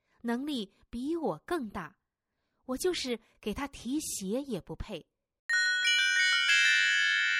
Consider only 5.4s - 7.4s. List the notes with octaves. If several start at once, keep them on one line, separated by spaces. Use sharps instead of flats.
F#6 A#6
F#6
A#6 D7 F#7
G6
A#6 C#7
F6
G#6 C7 E7 G7
A6